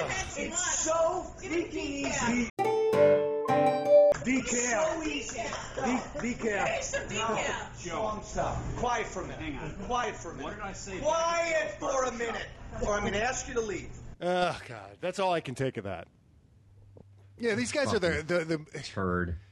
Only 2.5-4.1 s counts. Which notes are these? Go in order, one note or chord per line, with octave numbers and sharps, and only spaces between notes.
G4
A4
G2 D3 G3 D4
G2 D3 C4 G5
G5
D5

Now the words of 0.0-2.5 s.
it's so freaking easy.